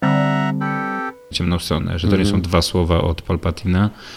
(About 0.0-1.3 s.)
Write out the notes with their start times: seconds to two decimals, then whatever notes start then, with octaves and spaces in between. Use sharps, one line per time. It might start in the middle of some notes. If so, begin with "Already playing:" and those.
0.02 D3 G3 C4 E5 F#5 A#5
0.61 G4 A4 B4 C#7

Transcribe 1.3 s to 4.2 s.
ciemną stronę, że to nie są dwa słowa od Palpatina